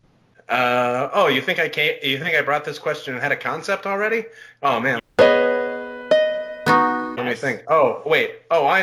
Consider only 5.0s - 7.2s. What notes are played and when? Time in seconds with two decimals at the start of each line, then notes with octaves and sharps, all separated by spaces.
5.19 B3 G#4 B4 C#5 D#5
6.11 D#5
6.66 B3 D#4 F#4